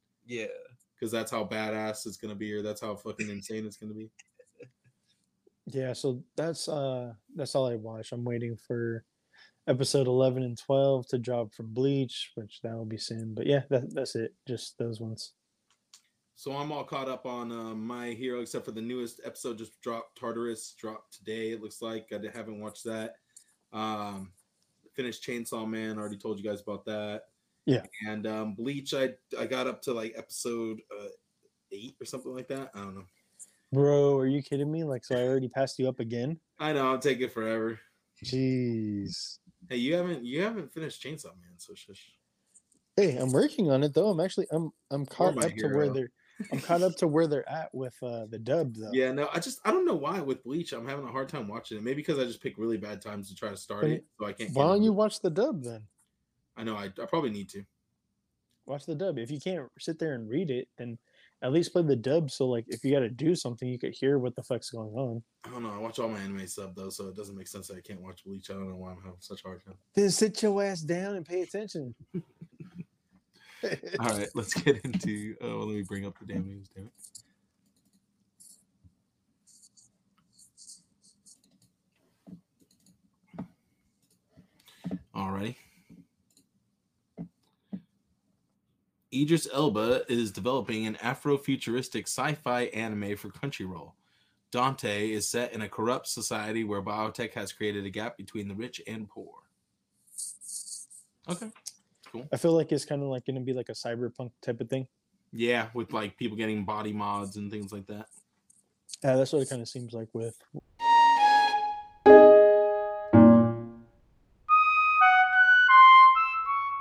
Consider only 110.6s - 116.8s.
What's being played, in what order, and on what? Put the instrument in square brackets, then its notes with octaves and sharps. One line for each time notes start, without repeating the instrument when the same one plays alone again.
[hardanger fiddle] A#5
G#5
[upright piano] G#4 D#5
A#2
[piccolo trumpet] D#6
F#5
F#6
C6
E6
C#6